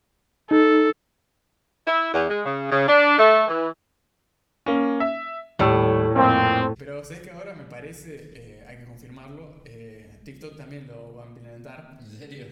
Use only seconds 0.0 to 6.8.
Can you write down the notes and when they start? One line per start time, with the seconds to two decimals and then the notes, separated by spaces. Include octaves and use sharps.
0.51 D#4 A4
1.87 E4
2.13 E2
2.28 G#3
2.45 C#3
2.71 C#3
2.87 D4
3.18 A3
3.48 E3
4.66 A#3 C#4
5.00 E5
5.59 D#1 A2 G3 E6
6.16 F2 A#2 A#3 C4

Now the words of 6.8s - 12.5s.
Pero sabes que ahora me parece, eh, hay que confirmarlo, eh, TikTok también lo va a implementar. ¿En serio?